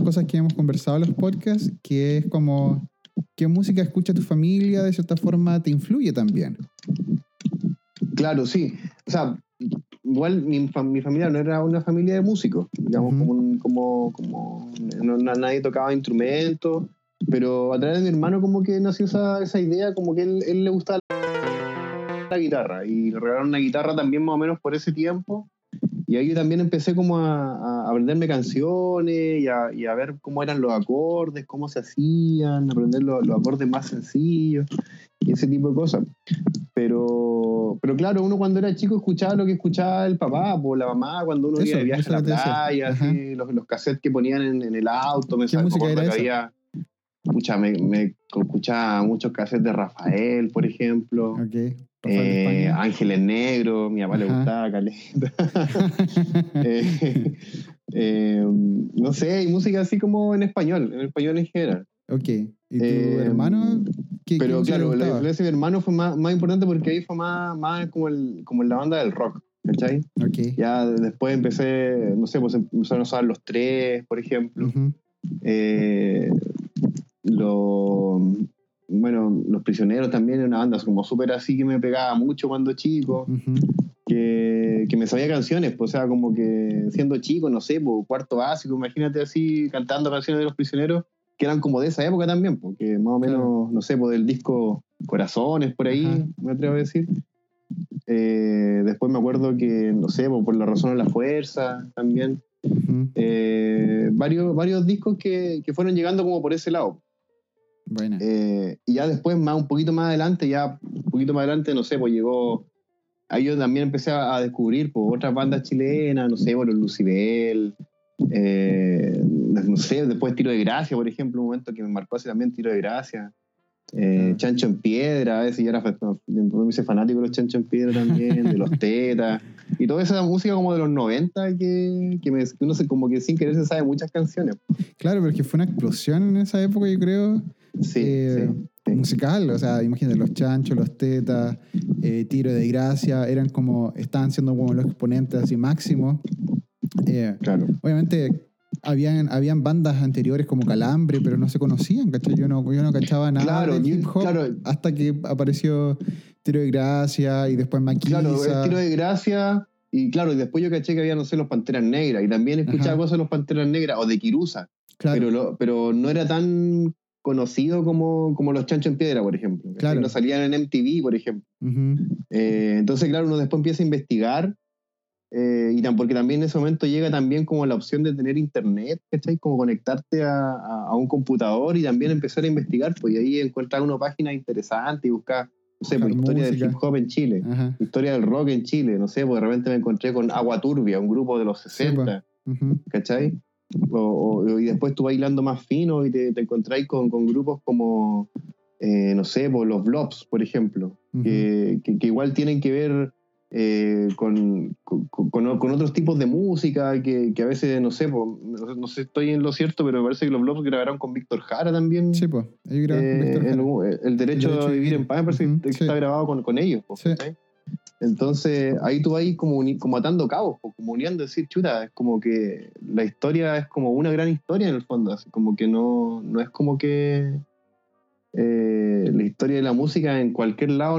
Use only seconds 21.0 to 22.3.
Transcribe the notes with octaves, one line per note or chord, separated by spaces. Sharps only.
E3 C5
E3 B4
A#4
C3 B4
C3
F3
F3
F3